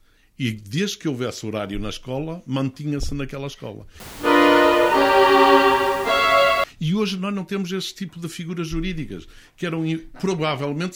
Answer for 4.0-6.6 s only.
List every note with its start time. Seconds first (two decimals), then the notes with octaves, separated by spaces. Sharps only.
4.23 D4 F4 A#4 B4 D#5
4.89 C#4 G4 A#5
6.04 C#5 E5 F5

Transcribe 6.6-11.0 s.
E hoje nós não temos esse tipo de figuras jurídicas, que eram provavelmente